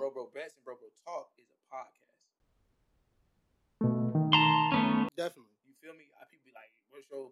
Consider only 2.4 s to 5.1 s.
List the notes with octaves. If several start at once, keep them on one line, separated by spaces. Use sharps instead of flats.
B2 A3
D#3
A5 A#5 C6
A3 B3 C#4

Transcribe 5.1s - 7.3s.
Definitely. You feel me? I people be like, "What show?